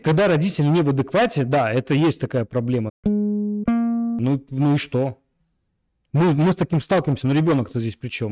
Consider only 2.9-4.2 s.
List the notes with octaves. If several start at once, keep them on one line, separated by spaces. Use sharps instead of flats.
G#3
A#3